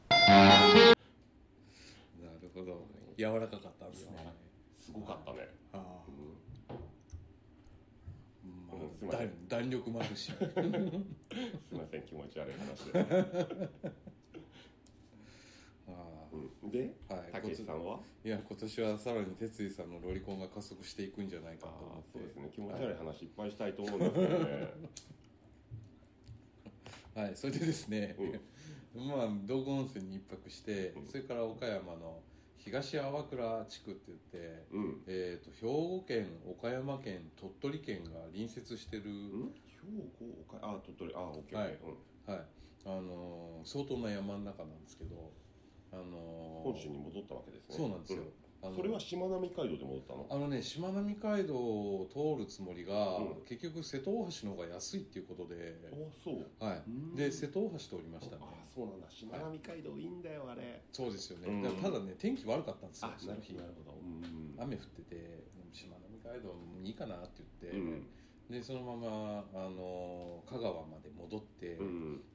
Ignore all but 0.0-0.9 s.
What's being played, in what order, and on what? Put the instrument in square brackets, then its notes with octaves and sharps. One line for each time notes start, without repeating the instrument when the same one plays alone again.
[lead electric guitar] F5
G2
G#4
A#3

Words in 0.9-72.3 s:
るほど。柔らかかったんですねすごかったね、ああ。うん。すいません。弾弾力もあるし。すいません気持ち悪い話で、あうん、ではい。たけしさんは？ーいや今年はさらに哲二さんのロリコンが加速していくんじゃないかと思って。そうですね。気持ち悪い話いっぱいしたいと思うんですけどね。はい、それでですね、まあ道後温泉に一泊して、うん。それから岡山の東粟倉地区って言って、うん。えー、と兵庫県岡山県鳥取県が隣接してる、うん？兵庫岡あ鳥取あオッケーオはい。うん。はい。あのー相当な山の中なんですけど、あのー本州に戻ったわけですね。そうなんですよ、それはしまなみ海道で戻ったの？あのねしまなみ海道を通るつもりが、うん。結局瀬戸大橋の方が安いっていうことあで、そう。はうん。い、で瀬戸大橋通りましたね。あそうなんだ。しまなみ海道いいんだよあれ。そうですよね、うただね天気悪かったんですよあその日。なるほど雨降っててしまなみ海道もいいかなって言って、うんでそのままあの香川まで戻って、うん。